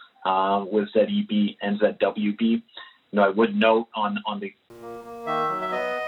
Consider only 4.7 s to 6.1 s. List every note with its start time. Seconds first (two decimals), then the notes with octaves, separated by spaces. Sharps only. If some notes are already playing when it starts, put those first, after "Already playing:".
Already playing: A#2
4.82 A#3
5.04 A#3
5.26 D#3 E5
5.49 F#3
5.62 E5
5.71 B3 D#5